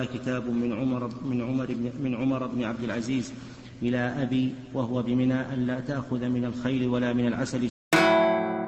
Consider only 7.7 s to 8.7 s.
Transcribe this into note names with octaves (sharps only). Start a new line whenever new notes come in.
F2 A2 F#3 E4